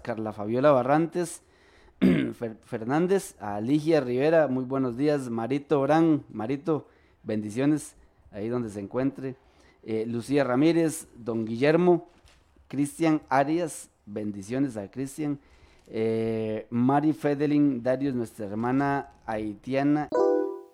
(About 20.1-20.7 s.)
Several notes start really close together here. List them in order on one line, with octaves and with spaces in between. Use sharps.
D#4 B4 F4 G4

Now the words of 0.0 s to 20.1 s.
Carla Fabiola Barrantes, Fernández, Aligia Rivera, muy buenos días. Marito Orán, Marito, bendiciones ahí donde se encuentre. Eh, Lucía Ramírez, don Guillermo, Cristian Arias, bendiciones a Cristian. Eh, Mari Fedelin Darius, nuestra hermana haitiana.